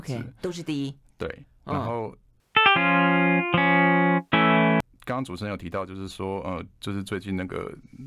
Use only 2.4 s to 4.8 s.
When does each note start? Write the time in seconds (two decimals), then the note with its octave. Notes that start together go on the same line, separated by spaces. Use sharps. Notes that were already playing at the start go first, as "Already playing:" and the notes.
2.57 A4
2.66 G4
2.76 F3 C#4 F4
3.54 F3 C#4
4.33 E3 A3 C#4 E4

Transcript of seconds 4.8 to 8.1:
刚刚主持人有提到，就是说，呃，就是最近那个